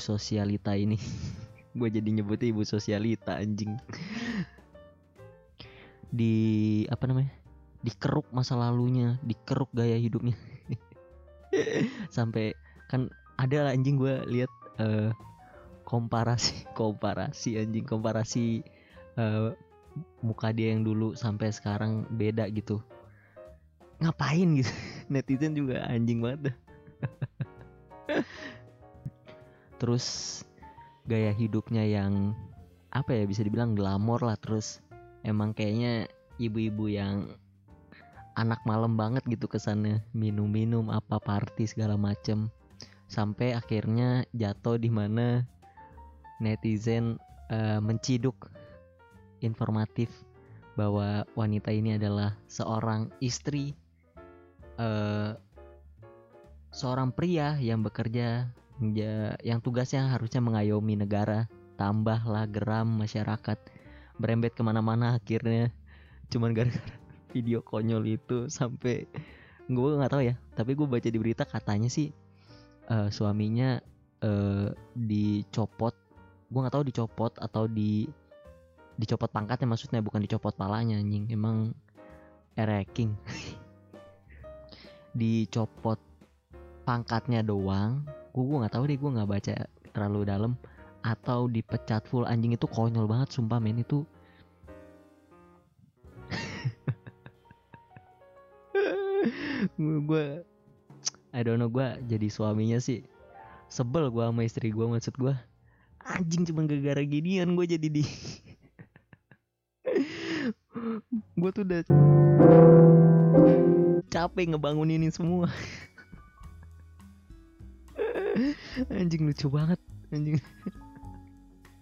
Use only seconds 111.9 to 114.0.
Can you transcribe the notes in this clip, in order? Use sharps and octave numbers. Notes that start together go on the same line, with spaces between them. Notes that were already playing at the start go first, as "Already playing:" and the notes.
Already playing: G2 D3 F3 C4
E3 G3 B3 F4 C5
F3 C4 G4 C5